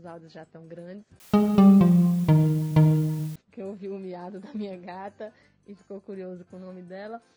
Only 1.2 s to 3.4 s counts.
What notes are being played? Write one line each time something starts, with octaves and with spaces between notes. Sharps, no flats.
G#3
G3
F3
D#3
D#3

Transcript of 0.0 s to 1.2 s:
áudios já estão grandes,